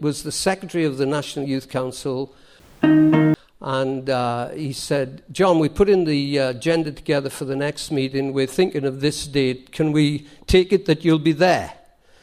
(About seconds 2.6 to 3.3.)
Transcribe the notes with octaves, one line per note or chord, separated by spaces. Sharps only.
D#2 D#4
D#3 A#3 D#4